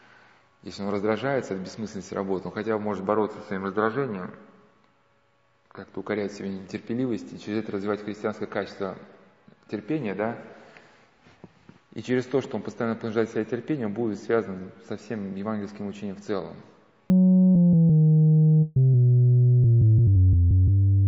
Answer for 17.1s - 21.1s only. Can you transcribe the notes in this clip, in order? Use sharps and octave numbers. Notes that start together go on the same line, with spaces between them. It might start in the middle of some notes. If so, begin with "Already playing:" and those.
Already playing: F#3
F3
E3
D#3
C3
B2
A#2
A2
A#2
G2
F#2
F2
F#2
G2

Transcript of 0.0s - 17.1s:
если он раздражается от бессмысленности работы, он хотя бы может бороться с своим раздражением, как-то укорять себя нетерпеливости, и через это развивать христианское качество терпения, да, и через то, что он постоянно понижает себя терпением, будет связан со всем евангельским учением в целом.